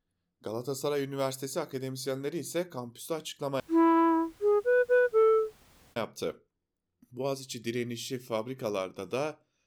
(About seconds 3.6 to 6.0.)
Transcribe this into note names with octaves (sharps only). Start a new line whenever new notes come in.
E4
G#4
B4
B4
A4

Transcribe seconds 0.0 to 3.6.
Galatasaray Üniversitesi akademisyenleri ise kampüste açıklama